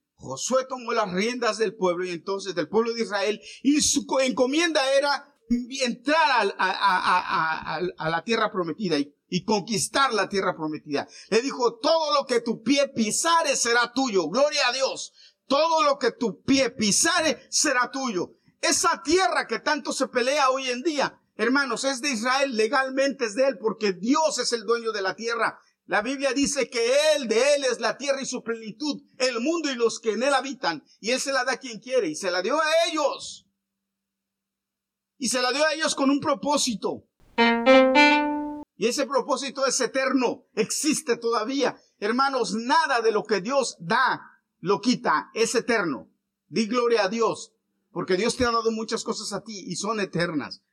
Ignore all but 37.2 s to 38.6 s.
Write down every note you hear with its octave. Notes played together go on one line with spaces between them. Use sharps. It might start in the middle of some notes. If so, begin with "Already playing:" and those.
A#3
C4
D4